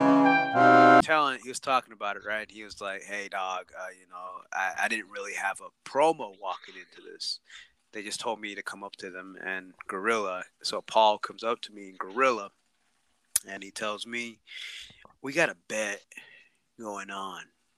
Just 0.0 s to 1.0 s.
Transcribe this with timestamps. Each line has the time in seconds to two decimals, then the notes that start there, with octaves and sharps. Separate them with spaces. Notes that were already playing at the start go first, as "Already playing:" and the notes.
Already playing: C#3 E3 G#3
0.23 G5
0.53 B2 G3 C4 D#4 F5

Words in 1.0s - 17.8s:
telling, he was talking about it, right? He was like, "Hey, dog, uh, you know, I, I didn't really have a promo walking into this. They just told me to come up to them and gorilla. So Paul comes up to me and gorilla, and he tells me, "We got a bet going on,